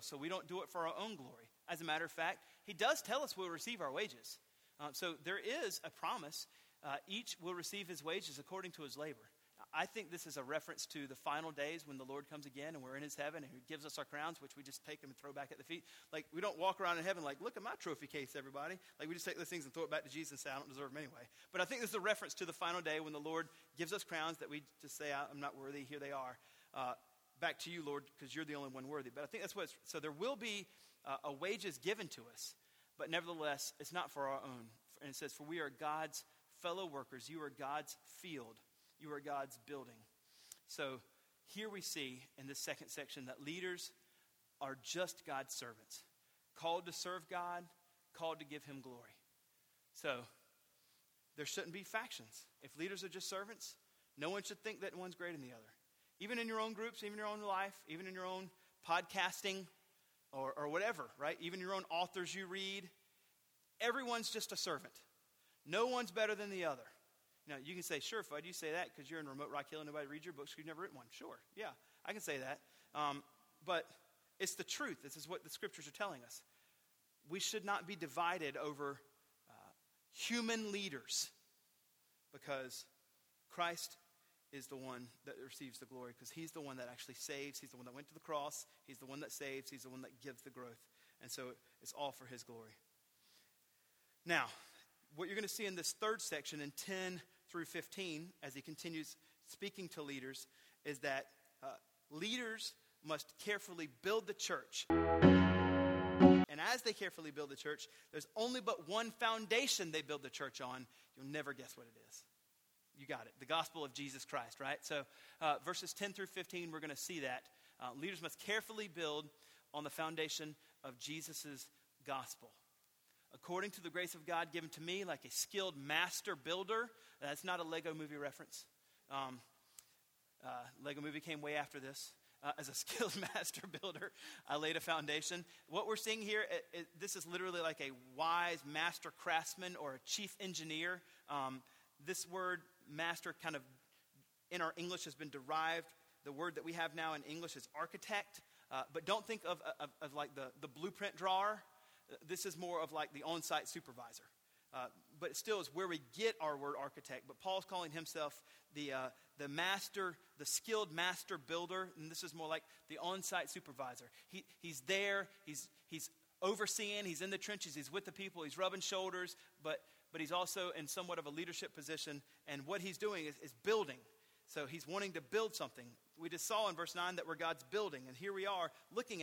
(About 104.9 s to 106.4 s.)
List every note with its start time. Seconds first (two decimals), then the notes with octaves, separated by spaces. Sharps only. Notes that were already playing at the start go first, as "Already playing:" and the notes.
Already playing: E2 E3 E4 G#4
105.22 F#2 F#3 C#4
106.20 F#3 C#4 F#4